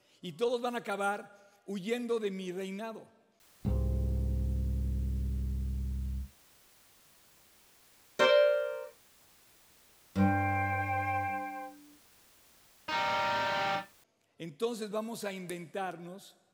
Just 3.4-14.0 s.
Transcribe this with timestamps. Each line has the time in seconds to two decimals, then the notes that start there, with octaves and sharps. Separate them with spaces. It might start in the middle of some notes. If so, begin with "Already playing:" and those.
3.65 C2 G#2
8.19 A#4 C5 D5
10.15 G2 C5 G5
12.89 G3 D#4